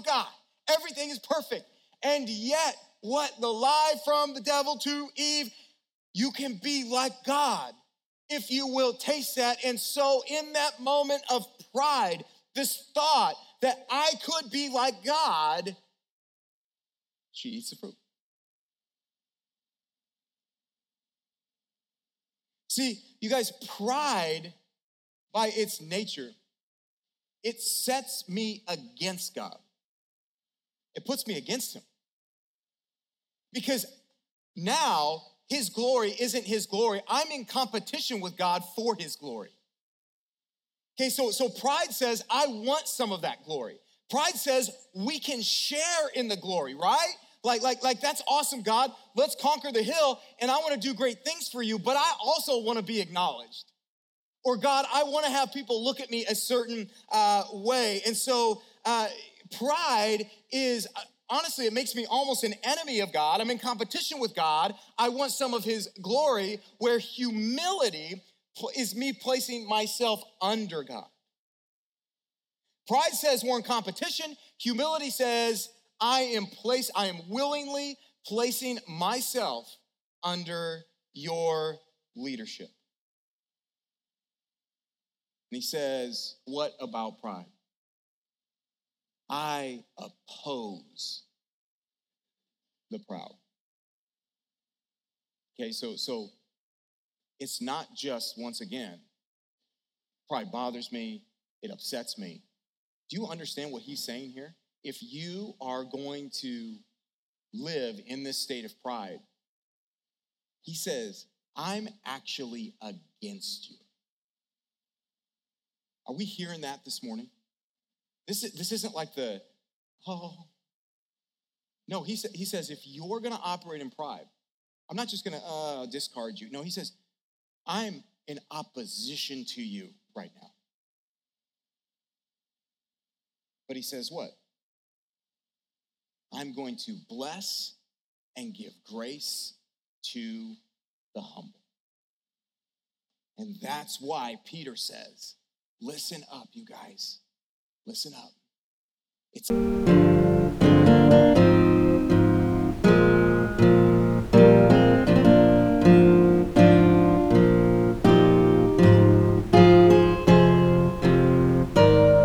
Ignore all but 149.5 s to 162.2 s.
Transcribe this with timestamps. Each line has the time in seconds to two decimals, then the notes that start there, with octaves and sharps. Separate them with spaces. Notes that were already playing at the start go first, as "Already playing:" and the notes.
Already playing: G3 A#3
149.87 G2 D3 F3
150.61 G2 D3 F3 G#3 C4
150.86 A#3 D4
151.11 A#3 D4
151.35 G#2 F3 C4 D#4
152.10 G#2 F3
152.84 A#2 F3 G#3
153.58 A#2 F3
154.33 A#2 F3 G3 A#3
154.70 G#3 C4
155.07 A#2 F3 D4
155.16 C4
155.25 A#3 D4
155.81 G#2 F3
156.56 G#2 F3 D4 F4
157.30 A#2 F3
158.04 A#2 F3 D#4 G4
158.78 G#2 F3
159.53 G#2 F3 F4 G#4
159.90 G#4 C5
160.27 F2 C3 F3 G#4 C5
161.02 F2 C3 F3
161.76 G#2 D#3 A#4 D5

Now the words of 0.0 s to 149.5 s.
God. Everything is perfect. And yet, what the lie from the devil to Eve, you can be like God if you will taste that. And so, in that moment of pride, this thought that I could be like God, she eats the fruit. See, you guys, pride by its nature, it sets me against God. It puts me against Him. Because now His glory isn't His glory. I'm in competition with God for His glory. Okay, so, so pride says, I want some of that glory. Pride says we can share in the glory, right? Like, like, like that's awesome, God. Let's conquer the hill, and I want to do great things for you, but I also want to be acknowledged. Or God, I want to have people look at me a certain uh, way. And so uh, pride is uh, honestly, it makes me almost an enemy of God. I'm in competition with God. I want some of his glory, where humility is me placing myself under God. Pride says we're in competition. Humility says I am place I am willingly placing myself under your leadership. And he says, What about pride? I oppose the proud. Okay, so so it's not just once again, pride bothers me, it upsets me. Do you understand what he's saying here? if you are going to live in this state of pride, he says, I'm actually against you. Are we hearing that this morning? This, is, this isn't like the, oh. No, he, sa- he says, if you're going to operate in pride, I'm not just going to uh, discard you. No, he says, I'm in opposition to you right now. But he says, what? I'm going to bless and give grace to the humble. And that's why Peter says, Listen up, you guys. Listen up. It's